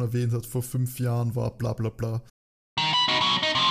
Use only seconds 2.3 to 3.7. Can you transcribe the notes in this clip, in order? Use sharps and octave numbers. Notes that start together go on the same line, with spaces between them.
D#3
B5
D#4 F#4
B2 F#3
D#4
C3 F3